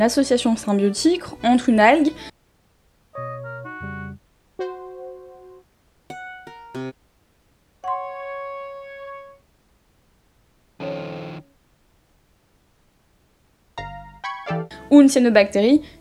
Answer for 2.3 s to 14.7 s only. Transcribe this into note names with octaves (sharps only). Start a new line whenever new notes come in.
B2 C#5 D#5
A#4
D#4 F#4
F2 C#3 G3
F#4 C5
F#5
A#4
C3
C#5 F#5 C6
F2 D#3 F3 C#4 C#5
G1 F5 A#5
G5 B5 C#6 G#6
E3 G4 A4 D5 F5